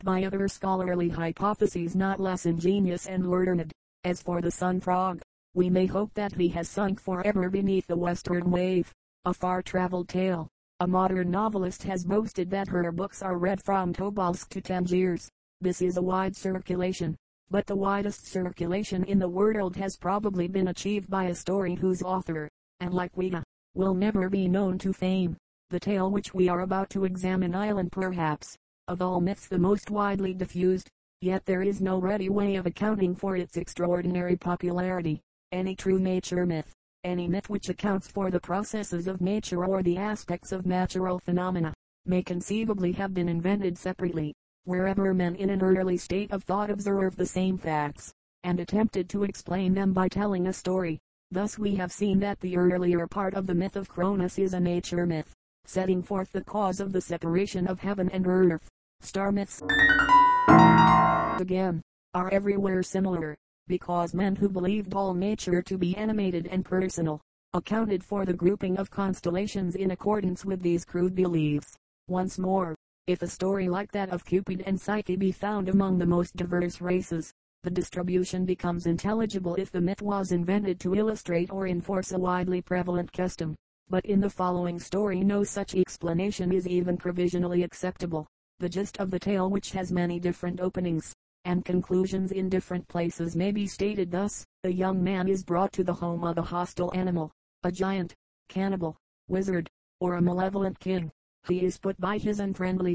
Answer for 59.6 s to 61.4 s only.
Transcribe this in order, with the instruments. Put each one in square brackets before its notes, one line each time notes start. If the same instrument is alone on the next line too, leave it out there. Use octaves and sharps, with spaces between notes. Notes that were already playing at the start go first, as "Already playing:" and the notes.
Already playing: [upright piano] F#2 D3
[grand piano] A6
A#6
F#6
F6
B5
[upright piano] B1 A2 E3 [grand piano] C6
[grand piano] A#5
A#5
C6